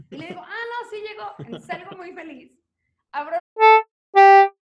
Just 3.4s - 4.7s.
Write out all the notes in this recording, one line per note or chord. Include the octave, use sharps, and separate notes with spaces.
A4
G4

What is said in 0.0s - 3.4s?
Y le digo, ah, no, sí llegó. Entonces salgo muy feliz. Abro